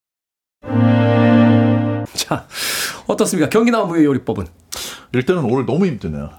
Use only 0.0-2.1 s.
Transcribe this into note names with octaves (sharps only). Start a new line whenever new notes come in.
A2 A#3 C4 D4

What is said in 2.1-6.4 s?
자 어떻습니까? 경기 나무의 요리법은 일단은 오늘 너무 힘드네요.